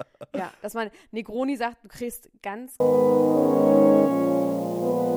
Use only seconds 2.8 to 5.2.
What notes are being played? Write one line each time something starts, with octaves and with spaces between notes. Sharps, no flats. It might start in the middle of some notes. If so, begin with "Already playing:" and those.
Already playing: G#2 D#3 G#3 B3 B4
C#4 C#5
A#2 F3 G#3
B3 B4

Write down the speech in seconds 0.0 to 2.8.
Ja, dass man, Negroni sagt, du kriegst ganz,